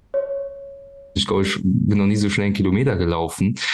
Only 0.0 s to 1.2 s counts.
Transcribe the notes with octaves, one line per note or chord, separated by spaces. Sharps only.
C#5